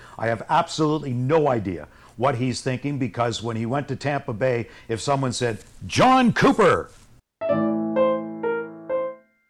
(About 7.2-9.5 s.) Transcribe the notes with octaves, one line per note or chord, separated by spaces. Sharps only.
E5
A2 E3 D5
C5
A#4
C5